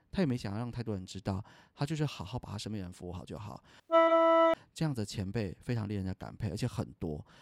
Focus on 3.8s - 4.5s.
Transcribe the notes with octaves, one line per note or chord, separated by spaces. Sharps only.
E4
E4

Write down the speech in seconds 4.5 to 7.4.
这样的前辈非常令人家感佩，而且很多，